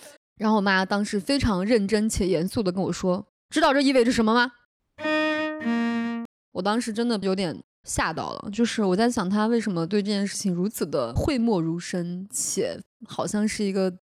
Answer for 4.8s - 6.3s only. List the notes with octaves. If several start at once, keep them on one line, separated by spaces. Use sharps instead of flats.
D#4
A#3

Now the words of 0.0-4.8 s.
然后我妈当时非常认真且严肃的跟我说：“知道这意味着什么吗？”